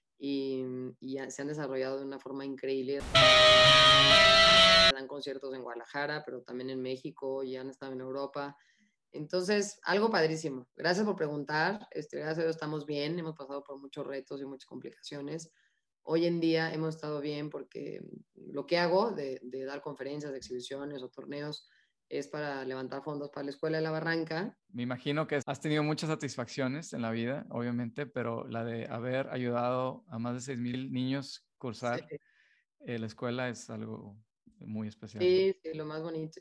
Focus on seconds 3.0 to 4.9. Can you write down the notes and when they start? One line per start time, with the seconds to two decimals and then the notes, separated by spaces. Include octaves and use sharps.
3.15 C#3 E5
3.22 C3 D#5
3.66 C#3
4.10 G3 E5
4.46 F3
4.54 F#3